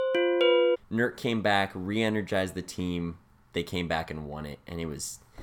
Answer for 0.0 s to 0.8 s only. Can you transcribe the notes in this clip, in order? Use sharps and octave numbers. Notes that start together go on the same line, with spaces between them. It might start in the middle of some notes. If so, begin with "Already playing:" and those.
Already playing: C5
F4
B4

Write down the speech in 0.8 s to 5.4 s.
Nurk came back, re energized the team. They came back and won it. And it was